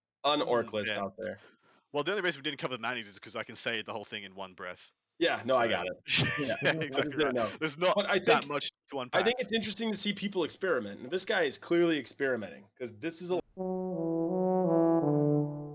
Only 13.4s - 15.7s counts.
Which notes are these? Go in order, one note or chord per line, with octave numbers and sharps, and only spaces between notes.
F#3
E3
F#3
E3
D3